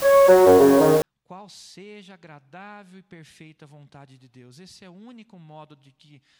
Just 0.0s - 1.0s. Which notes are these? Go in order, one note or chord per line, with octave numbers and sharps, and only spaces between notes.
C#5
F#3
F#2
C#3
D#3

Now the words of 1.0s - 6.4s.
qual seja agradável e perfeita vontade de Deus. Esse é o único modo de que